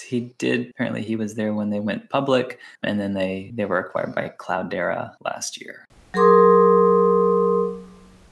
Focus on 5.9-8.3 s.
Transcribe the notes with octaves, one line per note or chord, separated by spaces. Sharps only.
F#3 G#4 A#4 C6 D6 D#6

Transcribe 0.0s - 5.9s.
He did apparently he was there when they went public, and then they they were acquired by Cloudera last year.